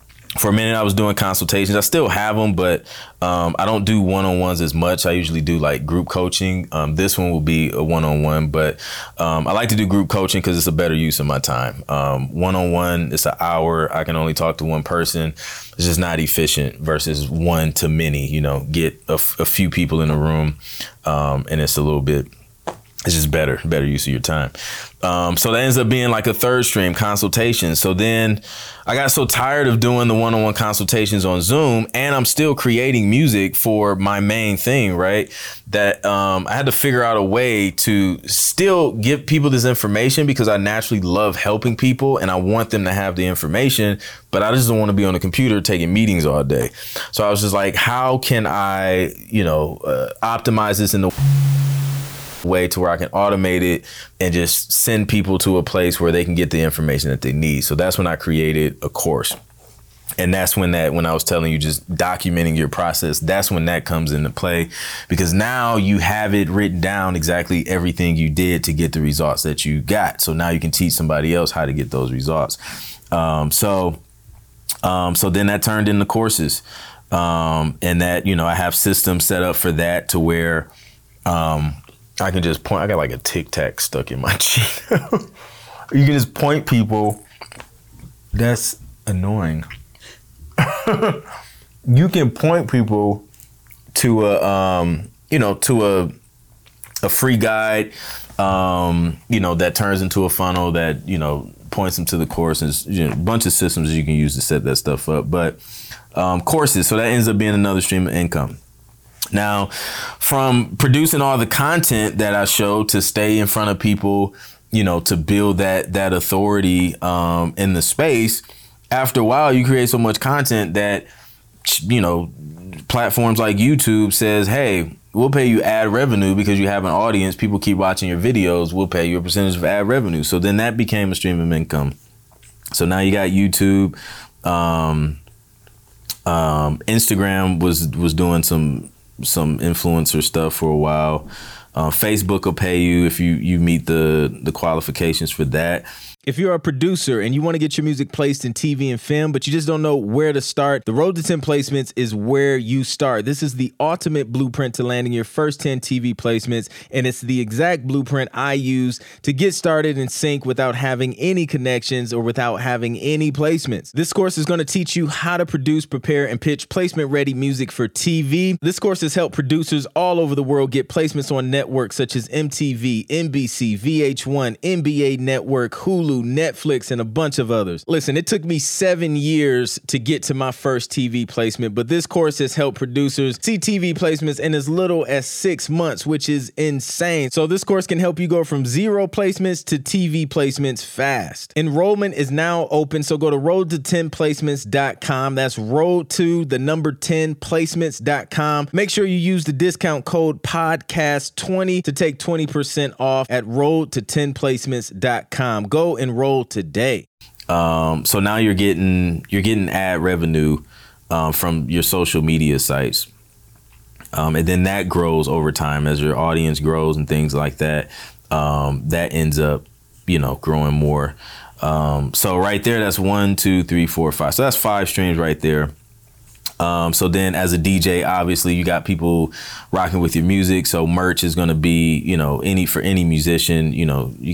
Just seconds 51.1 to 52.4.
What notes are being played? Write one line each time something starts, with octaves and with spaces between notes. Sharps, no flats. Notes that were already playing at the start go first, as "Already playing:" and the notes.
C#3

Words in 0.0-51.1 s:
for a minute I was doing consultations. I still have them, but um, I don't do one on ones as much. I usually do like group coaching. Um, this one will be a one on one, but um, I like to do group coaching because it's a better use of my time. One on one, it's an hour. I can only talk to one person. It's just not efficient versus one to many. You know, get a, f- a few people in a room, um, and it's a little bit it's just better, better use of your time. Um, so that ends up being like a third stream consultation. So then I got so tired of doing the one on one consultations on Zoom, and I'm still creating music for my main thing, right? That um, I had to figure out a way to still give people this information because I naturally love helping people and I want them to have the information, but I just don't want to be on the computer taking meetings all day. So I was just like, how can I, you know, uh, optimize this in a